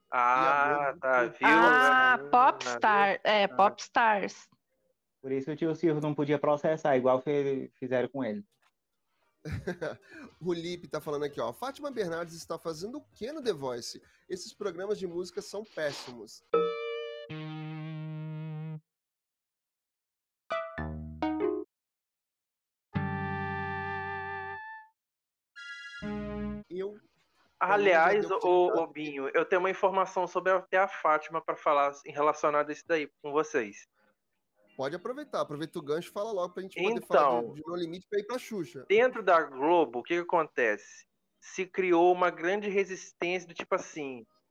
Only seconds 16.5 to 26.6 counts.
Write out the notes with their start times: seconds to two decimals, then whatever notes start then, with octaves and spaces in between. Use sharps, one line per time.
16.54 A#4 D5
17.30 D#3
20.50 E5 D6 D#6 F#6
20.78 D#2 A6
21.22 D#4 F#5
21.40 F4 F#4 G#4
22.95 F#2 D3 G3 G4 A5
25.56 F6 G#6 B6
26.02 B1 D3 G#3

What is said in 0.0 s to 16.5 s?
Ah, tá, viu? Ah, Popstar. É, Popstars. Por isso o tio Silvio não podia processar, igual fizeram com ele. o Lipe tá falando aqui, ó. Fátima Bernardes está fazendo o que no The Voice? Esses programas de música são péssimos.